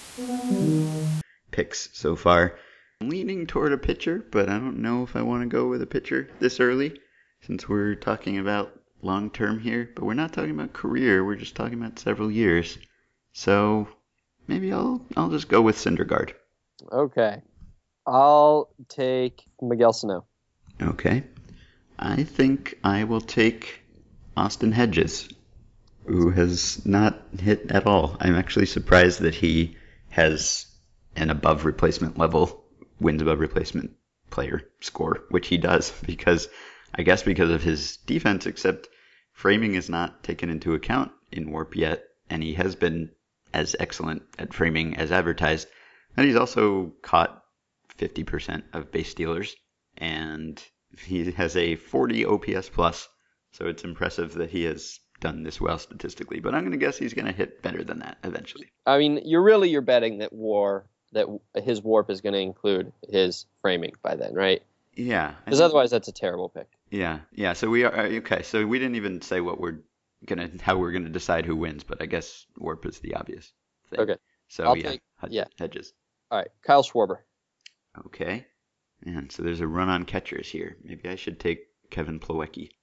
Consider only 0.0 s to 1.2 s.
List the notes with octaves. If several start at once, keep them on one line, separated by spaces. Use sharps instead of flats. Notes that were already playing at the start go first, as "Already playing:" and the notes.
B3
B3
B3
G3
D#3